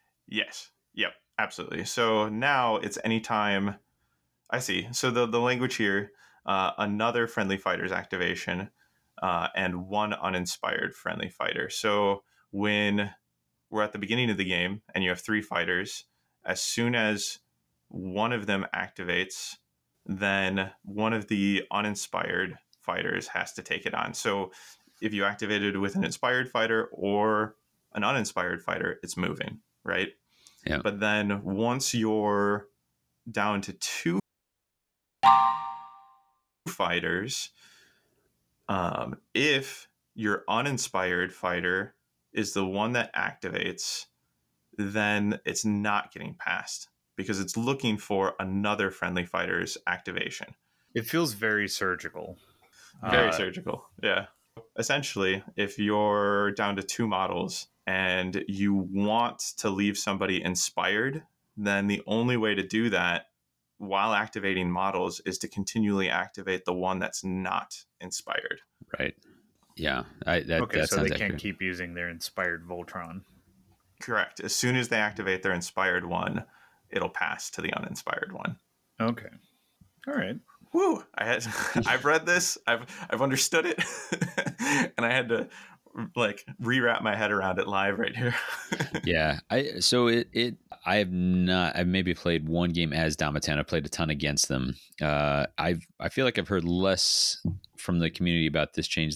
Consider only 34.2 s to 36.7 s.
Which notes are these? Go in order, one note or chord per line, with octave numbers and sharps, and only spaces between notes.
G5 A#5 C6 D6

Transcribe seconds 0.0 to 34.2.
Yes. Yep. Absolutely. So now it's anytime. I see. So the the language here, uh, another friendly fighter's activation, uh, and one uninspired friendly fighter. So when we're at the beginning of the game and you have three fighters, as soon as one of them activates, then one of the uninspired fighters has to take it on. So if you activated with an inspired fighter or an uninspired fighter, it's moving, right? Yeah. But then once you're down to two